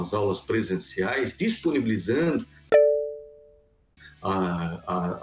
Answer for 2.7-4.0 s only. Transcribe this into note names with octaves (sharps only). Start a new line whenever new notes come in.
A4 D5